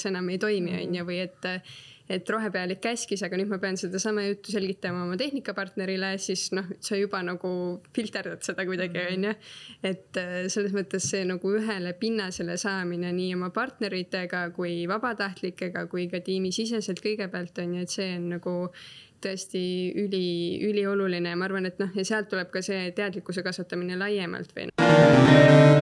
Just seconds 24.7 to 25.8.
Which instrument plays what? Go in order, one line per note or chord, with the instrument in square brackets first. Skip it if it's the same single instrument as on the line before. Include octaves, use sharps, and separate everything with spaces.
[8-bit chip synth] E3 [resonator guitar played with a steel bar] A#3 D4 F4
[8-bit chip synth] D#3
C#3
C3
[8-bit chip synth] D3 [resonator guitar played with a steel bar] G3 C4 D#4
[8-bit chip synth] D3